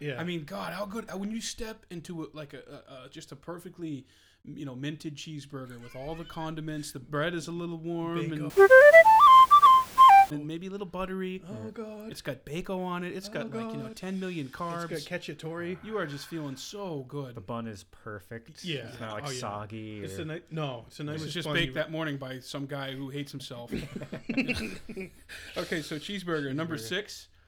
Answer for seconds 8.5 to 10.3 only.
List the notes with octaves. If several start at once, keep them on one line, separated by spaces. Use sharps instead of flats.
G4
C5
D5
E5
A5
D6
C6
D6
D6
C6
C6
G5